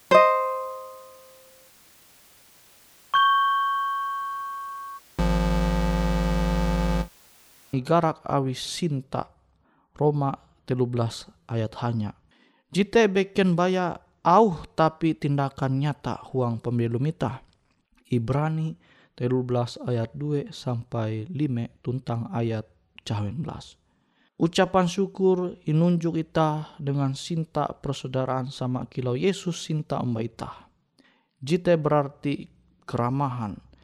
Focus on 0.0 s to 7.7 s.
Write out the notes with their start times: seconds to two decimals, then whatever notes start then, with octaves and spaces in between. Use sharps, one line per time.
0.11 C5 D#5
3.14 C#6 G6 G7
5.19 G#1 F3